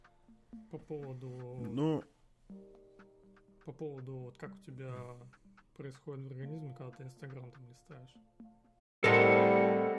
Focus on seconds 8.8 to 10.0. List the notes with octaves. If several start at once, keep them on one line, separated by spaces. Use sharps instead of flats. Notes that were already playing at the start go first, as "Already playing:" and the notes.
A2 G3 C4 A4 A#4 D#5 F#5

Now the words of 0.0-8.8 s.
По поводу... Ну... По поводу, вот как у тебя происходит в организме, когда ты Инстаграм там листаешь?